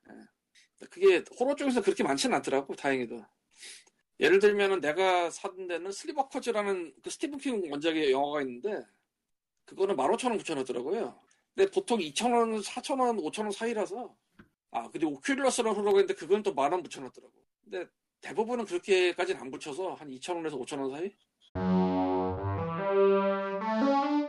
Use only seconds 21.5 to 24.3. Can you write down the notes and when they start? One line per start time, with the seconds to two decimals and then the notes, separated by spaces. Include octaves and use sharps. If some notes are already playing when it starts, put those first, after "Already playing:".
21.55 F#2
22.37 G2
22.58 E3
22.78 G3
23.61 A3
23.81 C#4
24.02 D4